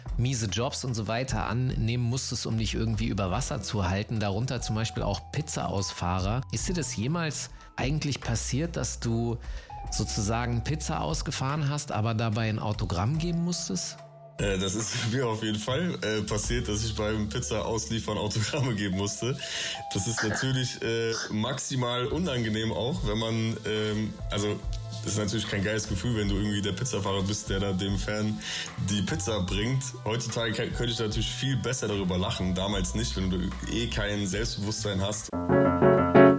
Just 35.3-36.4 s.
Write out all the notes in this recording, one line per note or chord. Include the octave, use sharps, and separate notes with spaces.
F2
C#3 F#3 A3 C#4
F2
C#3 F#3 A3 C#4
F2
C#3 F#3 A3 C#4